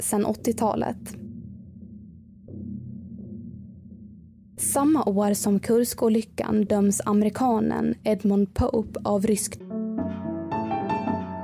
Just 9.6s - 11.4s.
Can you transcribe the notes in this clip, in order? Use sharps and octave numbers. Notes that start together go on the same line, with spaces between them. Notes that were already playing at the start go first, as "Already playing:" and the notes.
Already playing: F#3
A3
F#2
E3
A2 A5
G5
G3
A5
F#2 A5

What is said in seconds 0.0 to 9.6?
sedan 80-talet. Samma år som Kurskolyckan döms amerikanen Edmund Pope av rysk